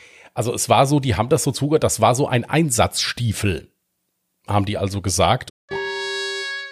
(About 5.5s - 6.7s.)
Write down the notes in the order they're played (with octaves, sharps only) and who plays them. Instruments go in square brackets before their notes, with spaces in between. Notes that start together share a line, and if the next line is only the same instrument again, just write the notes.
[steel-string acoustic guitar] G4 G#5 A#5 [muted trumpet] C#5